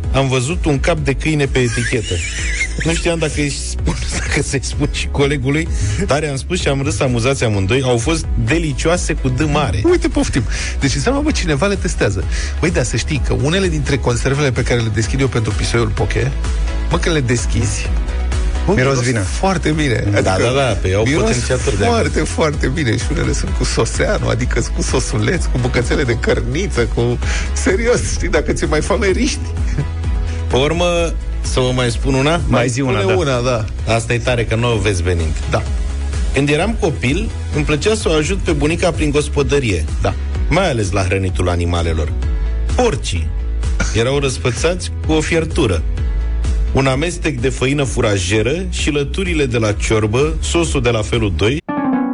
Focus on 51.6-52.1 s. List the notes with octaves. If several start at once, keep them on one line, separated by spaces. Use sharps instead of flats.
D4
C#4
C4
B3 C#4